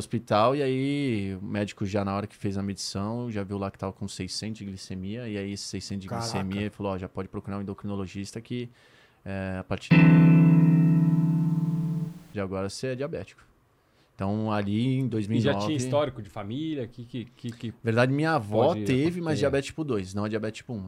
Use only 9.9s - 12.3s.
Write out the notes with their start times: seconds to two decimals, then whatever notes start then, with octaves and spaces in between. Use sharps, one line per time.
9.91 D3 E3 F#3 C4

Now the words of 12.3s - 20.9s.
de agora você é diabético. Então ali em E 2009... já tinha histórico de família? Que, que, que, que... Na verdade, minha avó teve, mas diabetes tipo 2, não a diabetes tipo 1,